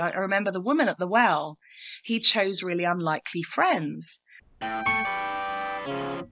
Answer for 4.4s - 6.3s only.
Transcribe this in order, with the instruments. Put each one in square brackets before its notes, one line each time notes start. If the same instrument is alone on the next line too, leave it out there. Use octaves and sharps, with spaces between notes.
[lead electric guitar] A2 [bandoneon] G5
[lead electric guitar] A3 [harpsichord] C#6
[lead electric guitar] B4 D5
[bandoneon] C#3 [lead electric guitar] F3 C#4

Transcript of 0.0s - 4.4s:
I remember the woman at the well. He chose really unlikely friends.